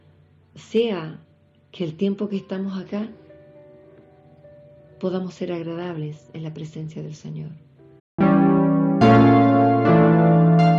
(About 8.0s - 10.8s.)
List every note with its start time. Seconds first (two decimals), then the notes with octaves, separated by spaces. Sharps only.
8.18 E3 G3 C#4
9.01 A#2 A3 C#4 F4 F5
9.85 E3 A3 D4
10.59 F5